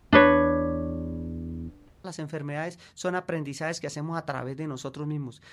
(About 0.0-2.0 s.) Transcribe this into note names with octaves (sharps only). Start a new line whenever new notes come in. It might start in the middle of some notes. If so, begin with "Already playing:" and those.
E2 D4 B4 C#5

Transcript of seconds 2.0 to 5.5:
las enfermedades son aprendizajes que hacemos a través de nosotros mismos.